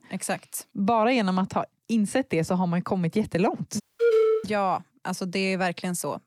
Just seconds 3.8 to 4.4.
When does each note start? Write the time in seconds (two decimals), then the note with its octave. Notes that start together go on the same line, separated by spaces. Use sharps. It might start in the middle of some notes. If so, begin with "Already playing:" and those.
4.00 A#4
4.11 A4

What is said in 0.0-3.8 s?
Exakt. Bara genom att ha insett det så har man kommit jättelångt.